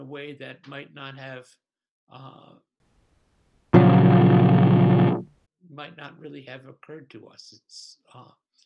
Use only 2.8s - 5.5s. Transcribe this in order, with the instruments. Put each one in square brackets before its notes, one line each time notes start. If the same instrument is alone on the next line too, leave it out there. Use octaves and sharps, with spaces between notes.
[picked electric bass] A#2 C#3 F3 F#3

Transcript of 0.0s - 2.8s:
a way that might not have, uh,